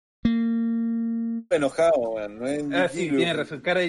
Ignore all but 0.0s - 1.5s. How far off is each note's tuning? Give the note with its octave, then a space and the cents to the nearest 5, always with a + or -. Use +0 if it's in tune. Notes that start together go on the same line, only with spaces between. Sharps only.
A#3 -25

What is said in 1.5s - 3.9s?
enojado, weón. No es Ah, sí, tiene razón. Cara de